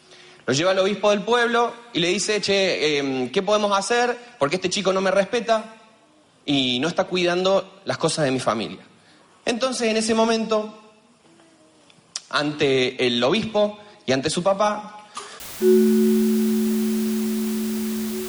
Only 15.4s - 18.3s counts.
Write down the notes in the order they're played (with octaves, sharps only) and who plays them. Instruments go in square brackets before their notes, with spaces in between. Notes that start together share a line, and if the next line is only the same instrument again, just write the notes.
[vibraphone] A3 F#4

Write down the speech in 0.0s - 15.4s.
Lo lleva al obispo del pueblo y le dice, che, em, ¿qué podemos hacer? Porque este chico no me respeta, y no está cuidando las cosas de mi familia. Entonces, en ese momento, ante el obispo y ante su papá,